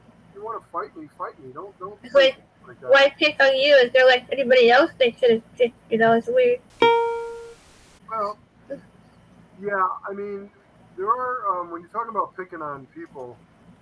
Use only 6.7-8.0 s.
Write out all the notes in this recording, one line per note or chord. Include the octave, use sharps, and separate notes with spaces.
A#4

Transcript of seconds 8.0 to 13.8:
Well, yeah, I mean, there are, um, when you're talking about picking on people,